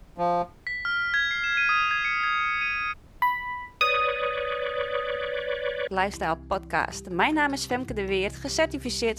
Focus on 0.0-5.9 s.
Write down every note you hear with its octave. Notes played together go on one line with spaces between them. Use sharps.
F3
B6
F6
G#6
C7
E7
D#7
D#6
G#6
C#7
G#6
D#7
B5
B4 C#5 D5 D#6